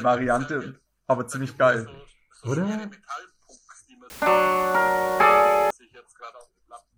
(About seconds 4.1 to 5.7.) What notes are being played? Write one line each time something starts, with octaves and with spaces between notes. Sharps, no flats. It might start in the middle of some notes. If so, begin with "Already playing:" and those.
F#3 D4
A#4
G#4 A4 D5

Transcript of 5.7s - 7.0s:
sich jetzt gerade auf die Platten